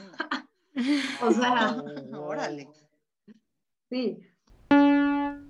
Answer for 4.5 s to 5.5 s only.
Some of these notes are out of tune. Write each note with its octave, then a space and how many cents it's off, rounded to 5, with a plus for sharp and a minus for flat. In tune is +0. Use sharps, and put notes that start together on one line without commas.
C#4 +45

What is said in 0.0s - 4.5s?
o sea, órale. Sí,